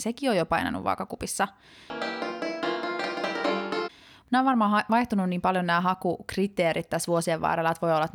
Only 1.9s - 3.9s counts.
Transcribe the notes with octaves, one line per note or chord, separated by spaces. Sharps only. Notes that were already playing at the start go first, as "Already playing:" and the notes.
Already playing: E3 A#3 C#4
E4 G4
F4
E4
E3 A#3 C#4 F4
F4
G4
F4
F4
E4 G4
A#4
G3 C#4 F4 A4
F4 A4